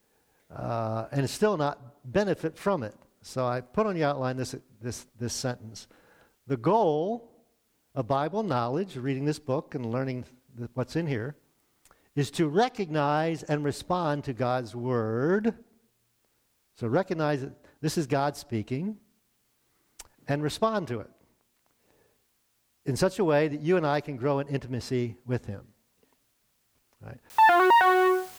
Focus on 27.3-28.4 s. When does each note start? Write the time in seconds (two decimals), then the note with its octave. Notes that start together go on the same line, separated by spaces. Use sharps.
27.38 A5
27.49 F4
27.60 F#4
27.70 A#5
27.81 F#4